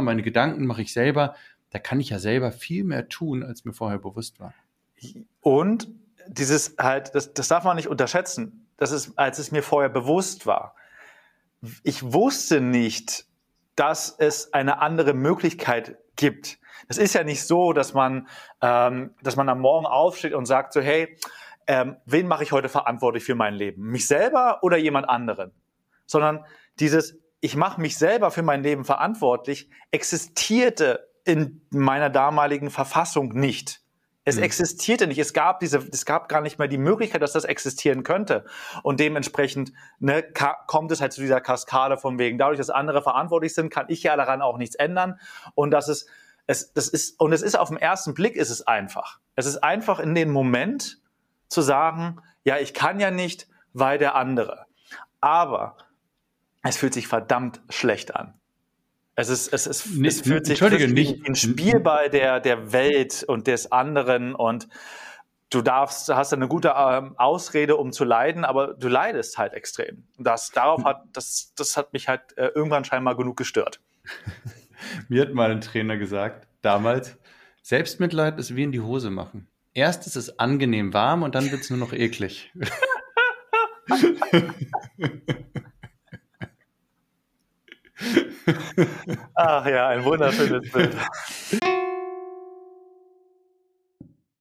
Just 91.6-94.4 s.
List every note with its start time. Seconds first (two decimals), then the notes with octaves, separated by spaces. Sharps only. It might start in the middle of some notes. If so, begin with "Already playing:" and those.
91.62 F4 F#4